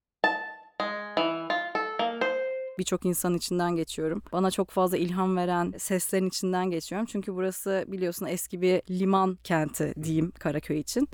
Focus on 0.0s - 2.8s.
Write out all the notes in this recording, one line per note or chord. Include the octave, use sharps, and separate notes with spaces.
A5
G#3
E3
F4
A4
A#3
C5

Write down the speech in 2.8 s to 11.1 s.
Birçok insanın içinden geçiyorum. Bana çok fazla ilham veren seslerin içinden geçiyorum. Çünkü burası biliyorsun eski bir liman kenti diyeyim Karaköy için.